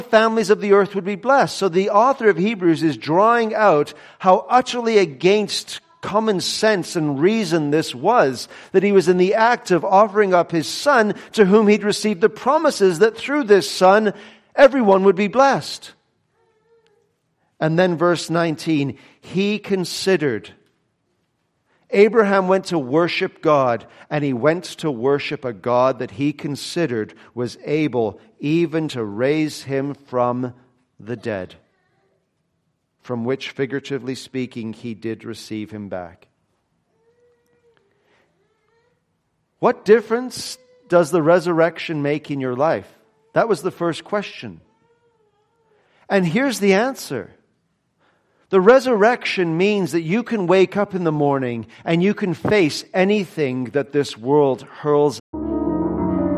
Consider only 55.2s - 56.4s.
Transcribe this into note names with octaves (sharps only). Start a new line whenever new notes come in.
D2 D#4
E4
D3 D#4
E4
F3 D#4
D2
F#2 E4
D#4
D#3 D4